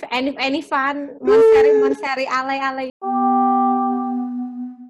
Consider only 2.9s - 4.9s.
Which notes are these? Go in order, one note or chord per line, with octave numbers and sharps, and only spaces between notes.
B3 G4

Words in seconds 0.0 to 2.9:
Enif Enifan. Monseri Monseri alay-alay